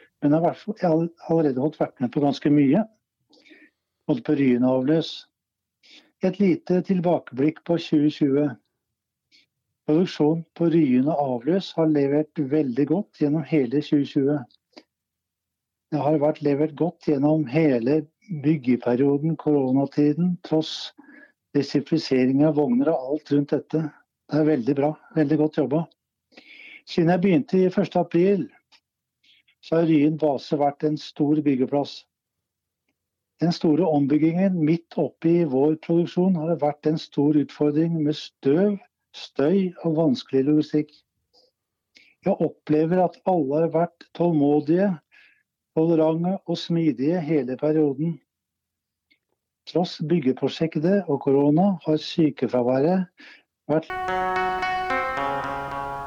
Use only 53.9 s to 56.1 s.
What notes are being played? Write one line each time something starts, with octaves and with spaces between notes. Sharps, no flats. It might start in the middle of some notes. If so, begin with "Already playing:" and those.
Already playing: F#4
F#3
F#4
F#4
C4
C#3
C#3
C#3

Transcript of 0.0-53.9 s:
men jeg har allerede holdt vært med på ganske mye. Både på Ryen og avløs. Et lite tilbakeblikk på 2020. Produksjon på Ryen og avløs har levert veldig godt gjennom hele 2020. Det har vært levert godt gjennom hele byggeperioden, koronatiden, tross desinfisering av vogner og alt rundt dette. Det er veldig bra. Veldig godt jobba. Siden jeg begynte i 1.4, så har Ryen base vært en stor byggeplass. Den store ombyggingen midt oppi vår produksjon har vært en stor utfordring med støv, støy og vanskelig logistikk. Jeg opplever at alle har vært tålmodige, tolerante og smidige hele perioden. Tross byggeprosjektet og korona har sykefraværet vært